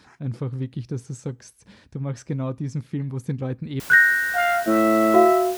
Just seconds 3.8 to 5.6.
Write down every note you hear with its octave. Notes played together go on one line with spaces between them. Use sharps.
F#6 G6 A#6
F5
A2 E5
F#4 F5